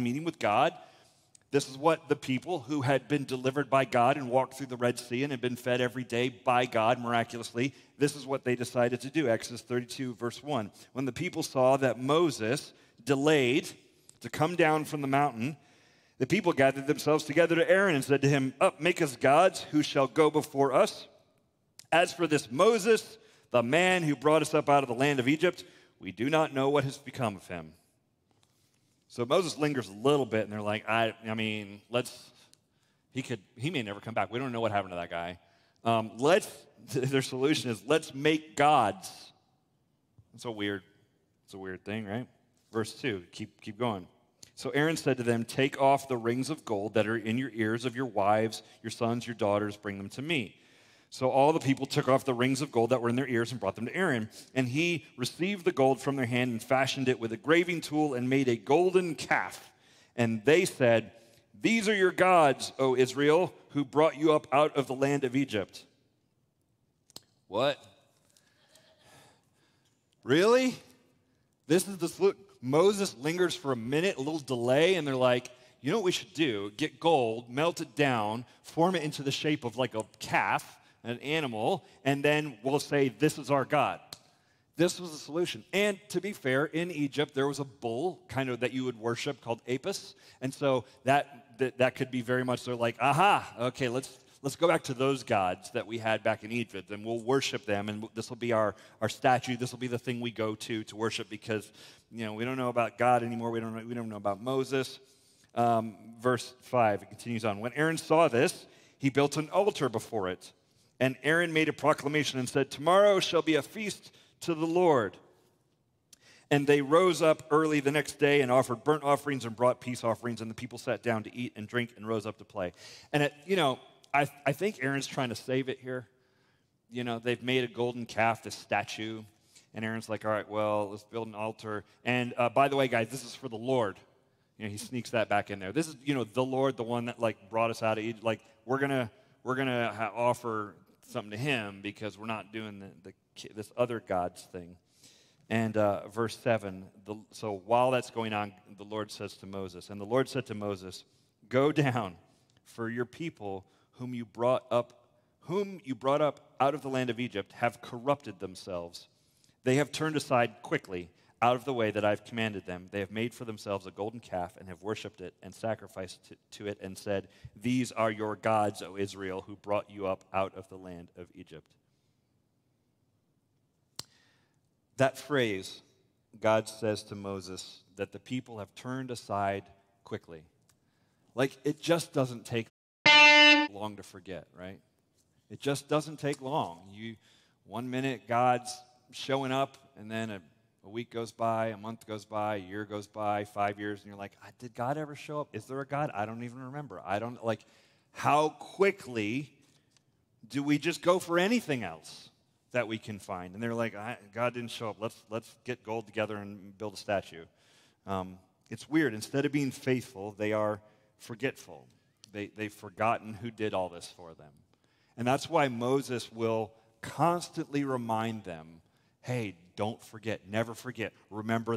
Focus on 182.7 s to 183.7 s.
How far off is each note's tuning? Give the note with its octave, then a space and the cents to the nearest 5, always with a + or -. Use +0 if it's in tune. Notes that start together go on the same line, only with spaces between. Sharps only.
D4 +20